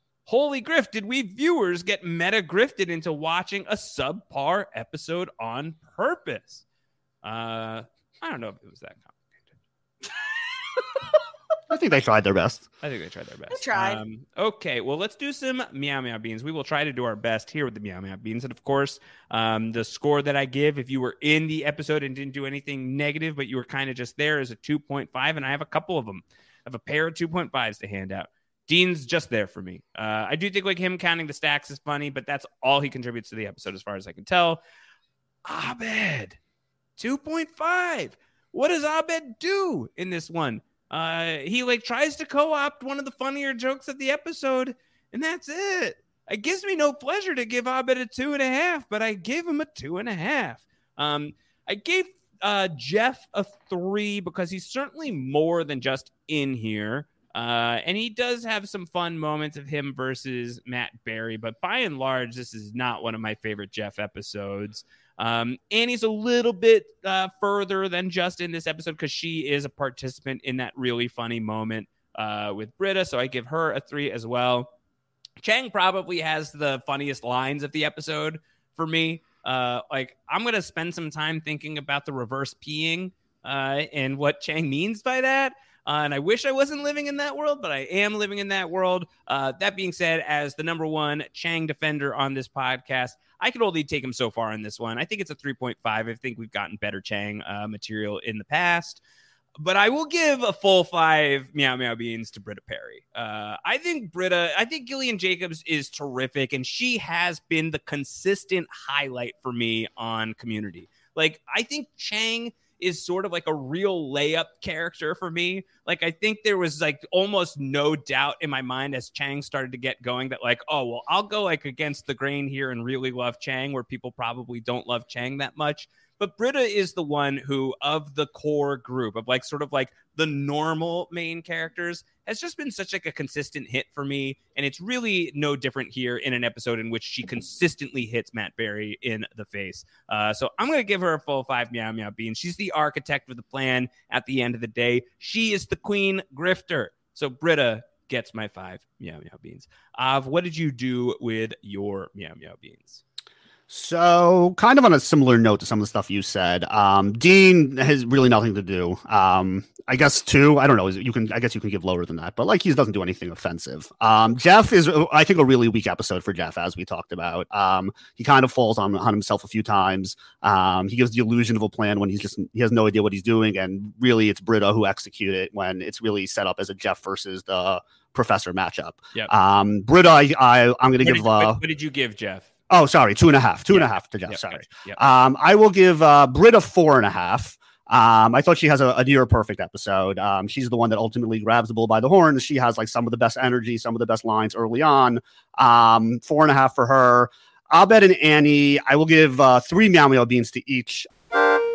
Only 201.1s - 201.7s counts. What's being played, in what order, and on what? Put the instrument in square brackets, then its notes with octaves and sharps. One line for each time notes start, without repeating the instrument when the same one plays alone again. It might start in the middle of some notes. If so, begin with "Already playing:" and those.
[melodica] D4 G4 C5 F5 [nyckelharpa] A#4